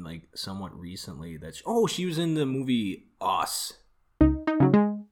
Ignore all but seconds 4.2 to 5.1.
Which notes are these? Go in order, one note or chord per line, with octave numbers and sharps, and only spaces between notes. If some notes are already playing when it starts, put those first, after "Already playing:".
C#2 D#4
D#4
C#3 F#3
G#3